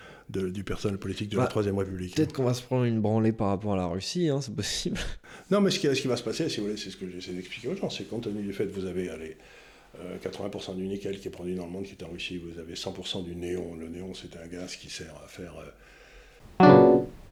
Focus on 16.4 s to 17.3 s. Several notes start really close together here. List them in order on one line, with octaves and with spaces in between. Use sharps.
F#3 D4 C#3 B3 A#2